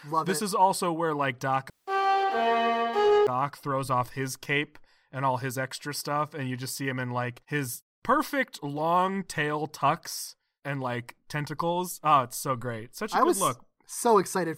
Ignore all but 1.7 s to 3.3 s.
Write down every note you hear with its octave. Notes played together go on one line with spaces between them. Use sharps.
G4
A#3
G#4